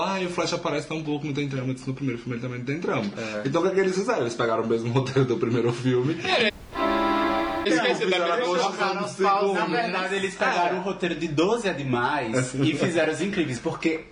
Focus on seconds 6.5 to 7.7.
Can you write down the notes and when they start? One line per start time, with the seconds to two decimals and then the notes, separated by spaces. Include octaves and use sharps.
6.74 G#3 C#4 D4 E4 F4 G4